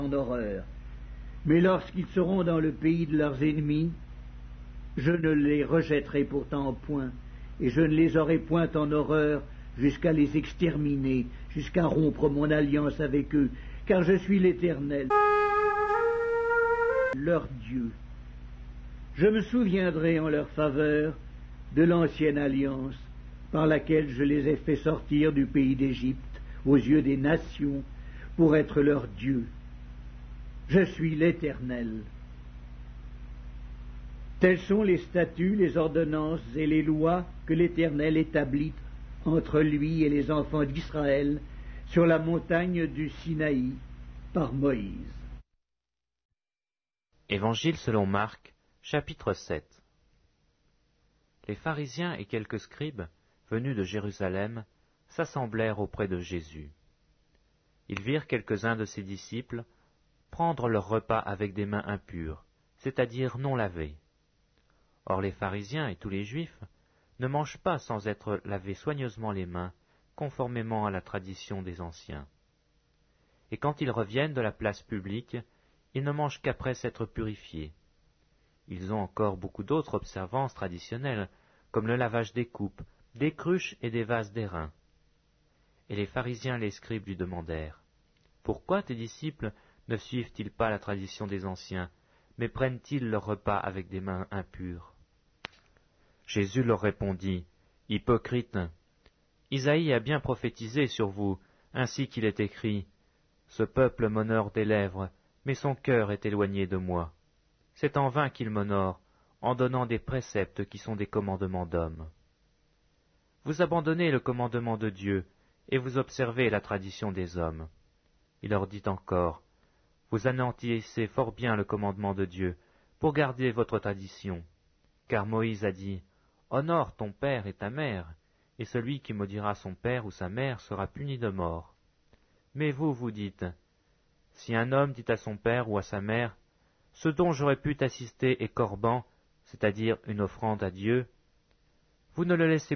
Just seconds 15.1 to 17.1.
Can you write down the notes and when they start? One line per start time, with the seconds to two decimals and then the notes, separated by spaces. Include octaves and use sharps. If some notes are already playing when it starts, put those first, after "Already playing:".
Already playing: G#4
15.87 G#4
15.94 A#4
16.89 C5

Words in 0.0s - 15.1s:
en horreur. Mais lorsqu'ils seront dans le pays de leurs ennemis, je ne les rejetterai pourtant point, et je ne les aurai point en horreur, jusqu'à les exterminer, jusqu'à rompre mon alliance avec eux, car je suis l'Éternel,